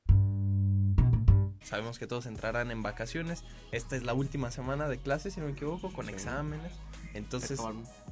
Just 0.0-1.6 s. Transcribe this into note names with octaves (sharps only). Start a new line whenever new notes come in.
G2
B2
A2
G2